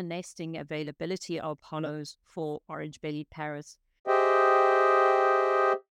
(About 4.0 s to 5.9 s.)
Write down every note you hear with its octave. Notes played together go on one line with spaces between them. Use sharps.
G4 G#4 C5 D#5 E5 G5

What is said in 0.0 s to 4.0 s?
nesting availability of hollows for orange bellied parrots